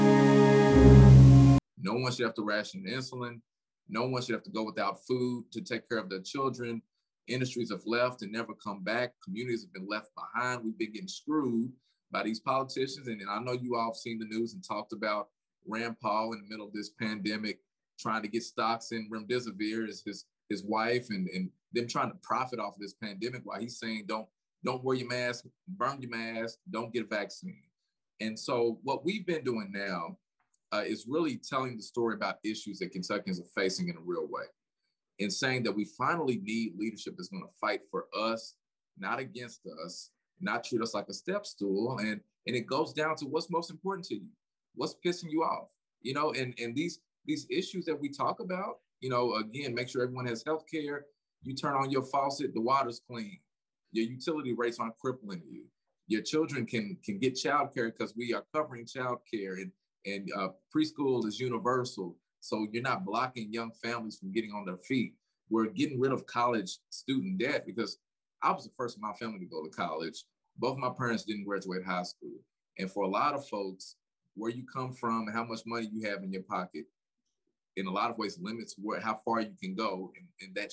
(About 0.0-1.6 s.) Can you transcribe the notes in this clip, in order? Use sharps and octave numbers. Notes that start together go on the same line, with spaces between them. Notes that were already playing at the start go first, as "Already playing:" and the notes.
Already playing: C#3 G#3 D#4 G#4
C2 C3
F2 C#3 F#3 C#4 F4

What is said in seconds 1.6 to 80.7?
No one should have to ration insulin. No one should have to go without food to take care of their children. Industries have left and never come back. Communities have been left behind. We've been getting screwed by these politicians. And, and I know you all have seen the news and talked about Rand Paul in the middle of this pandemic trying to get stocks in remdesivir as his his wife and, and them trying to profit off of this pandemic while he's saying don't don't wear your mask, burn your mask, don't get a vaccine. And so what we've been doing now uh, is really telling the story about issues that Kentuckians are facing in a real way and saying that we finally need leadership that's going to fight for us, not against us, not treat us like a step stool. And, and it goes down to what's most important to you, what's pissing you off, you know, and, and these, these issues that we talk about, you know, again, make sure everyone has health care. You turn on your faucet, the water's clean. Your utility rates aren't crippling you. Your children can can get child care because we are covering child care and, and uh, preschool is universal. So you're not blocking young families from getting on their feet. We're getting rid of college student debt because I was the first in my family to go to college. Both my parents didn't graduate high school. And for a lot of folks, where you come from and how much money you have in your pocket in a lot of ways limits where how far you can go, and, and that